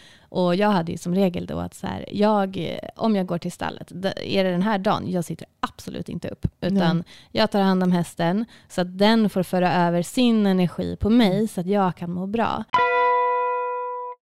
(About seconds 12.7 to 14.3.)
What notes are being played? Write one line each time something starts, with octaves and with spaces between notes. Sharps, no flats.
B4 F5 B5